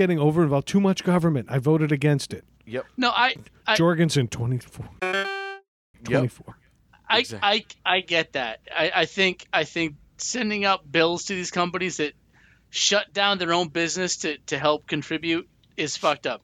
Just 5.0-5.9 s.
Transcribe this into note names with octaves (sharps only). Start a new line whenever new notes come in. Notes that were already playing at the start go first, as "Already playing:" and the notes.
F#3
G3
G4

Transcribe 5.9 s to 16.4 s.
24. I. I, I get that. I, I think I think sending out bills to these companies that shut down their own business to, to help contribute is fucked up.